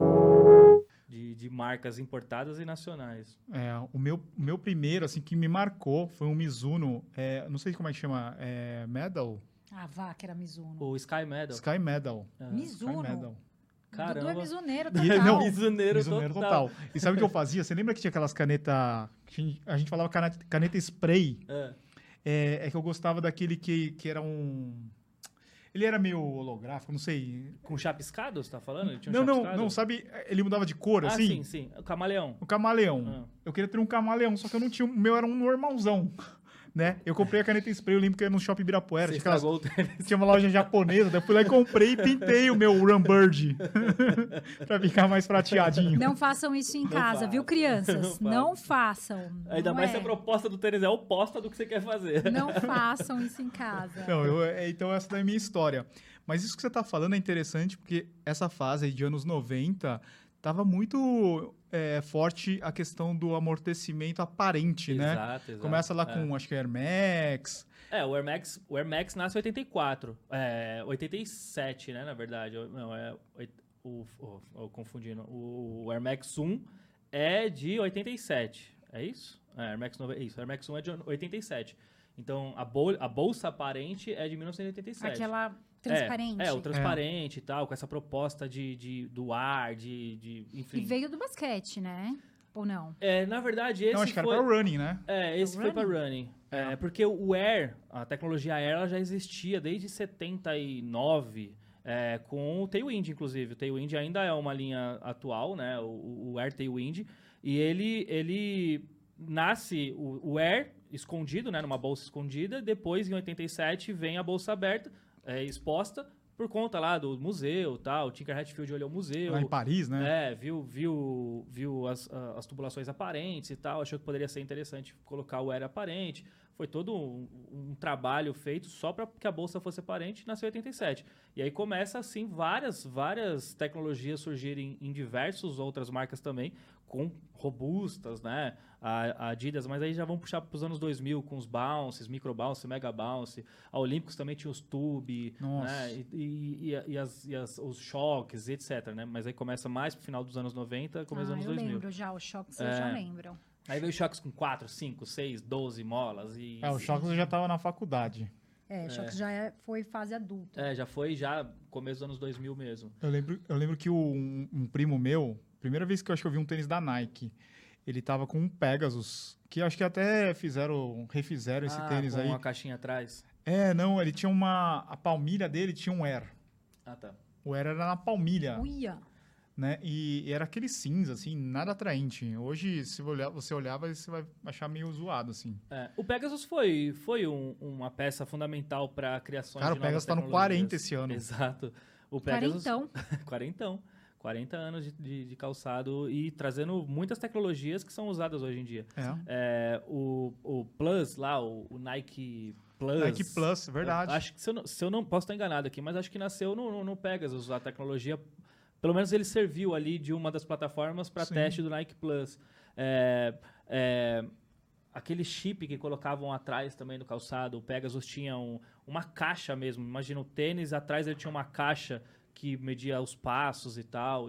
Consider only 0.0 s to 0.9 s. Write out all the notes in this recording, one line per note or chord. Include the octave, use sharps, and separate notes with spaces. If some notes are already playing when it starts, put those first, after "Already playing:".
Already playing: F#2 C#3 E3
G#4
G#4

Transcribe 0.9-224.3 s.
De, de marcas importadas e nacionais. É, o meu, o meu primeiro, assim, que me marcou foi um Mizuno, é, não sei como é que chama, é, Medal? Ah, vá, que era Mizuno. O Sky Medal. Sky Medal. Ah, Mizuno. Sky Medal. Dudu é Caramba. mizuneiro E- total. não, Mizuneiro Mizuneiro total. total. E sabe o que eu fazia? Você lembra que tinha aquelas canetas, a gente falava caneta, caneta spray, É. é, é que eu gostava daquele que, que era um... Ele era meio holográfico, não sei. Com chapiscado, você tá falando? Ele tinha um não, não, chapiscado? não, sabe? Ele mudava de cor, Ah, assim? sim, sim. O camaleão. O camaleão. Ah. Eu queria ter um camaleão, só que eu não tinha. O meu era um normalzão. Né? Eu comprei a caneta spray, eu lembro que era no shopping Ibirapuera. Você Tinha, aquelas- tinha uma loja japonesa, daí eu fui lá e comprei e pintei o meu Rumbird. pra ficar mais prateadinho. Não façam isso em casa, viu, crianças? Não Não façam. Ainda Não mais se é. a proposta do tênis é oposta do que você quer fazer. Não façam isso em casa. Não, eu- é, então essa daí é a minha história. Mas isso que você tá falando é interessante porque essa fase aí de anos 90 tava muito é, forte a questão do amortecimento aparente, né? Exato, exato. Começa lá É. com, acho que Air Max. É, o Air Max, o Air Max nasce em 84. É, 87, né, na verdade. Não, é... O, o, o- confundindo. O, o Air Max 1 é de 87. É isso? É, Air Max 9, é isso. Air Max 1 é de 87. Então, a, bol, a bolsa aparente é de 1987. Aquela transparente. É, é, o transparente e tal, com essa proposta de, de, do ar, de, de enfim. E veio do basquete, né? Ou não? É, na verdade, esse não, acho que era foi... pra running, né? É, esse foi para running? running. É, porque o Air, a tecnologia Air, ela já existia desde 79, é, com o Tailwind, inclusive. O Tailwind ainda é uma linha atual, né? O, o Air Tailwind. E ele, ele nasce, o, o Air escondido, né? Numa bolsa escondida. Depois, em 87, vem a bolsa aberta, é, exposta, por conta lá do museu e tal. O Tinker Hatfield olhou o museu. Lá em Paris, né? É, viu, viu, viu as, as tubulações aparentes e tal, achou que poderia ser interessante colocar o Air aparente. Foi todo um, um trabalho feito só para que a bolsa fosse aparente, nasceu em 87. E aí começa, assim, várias, várias tecnologias surgirem em diversas outras marcas também, com robustas, né? A, a Adidas, mas aí já vão puxar para os anos 2000 com os bounces, micro bounce, mega bounce. A Olímpicos também tinha os tube, Nossa. né? E, e, e, e as, e as- os choques, etc, né? Mas aí começa mais pro final dos anos 90, começo dos ah, anos eu 2000. lembro já, os choques eu É. já lembro. Aí veio choques com 4, 5, 6, 12 molas e... É, o Choques eu já tava na faculdade. É, choques já é- foi fase adulta. É, já foi já começo dos anos 2000 mesmo. Eu lembro, eu lembro que o- um, um primo meu, primeira vez que eu acho que eu vi um tênis da Nike, ele tava com um Pegasus, que acho que até fizeram, refizeram esse Ah, tênis com aí. uma caixinha atrás. É, não, ele tinha uma. A palmilha dele tinha um Air. Ah, tá. O Air era na palmilha, Uia. Né? E, e era aquele cinza, assim, nada atraente. Hoje, se você olhar- você olhava, você vai achar meio zoado, assim. É, o Pegasus foi, foi um- uma peça fundamental para a criação Cara, de o Pegasus tá no novas tecnologias. 40 esse ano. Exato. O Pegasus... Quarentão. Quarentão. 40 anos de, de- de calçado e trazendo muitas tecnologias que são usadas hoje em dia. É. É, o, o Plus lá, o, o Nike Plus. Nike Plus, verdade. eu Acho que se eu, não, se eu não posso estar enganado aqui, mas acho que nasceu no, no, no Pegasus a tecnologia. Pelo menos ele serviu ali de uma das plataformas para teste do Nike Plus. É, é, aquele chip que colocavam atrás também do calçado, o Pegasus tinha um- uma caixa mesmo. Imagina o tênis, atrás ele tinha uma caixa que media os passos e tal.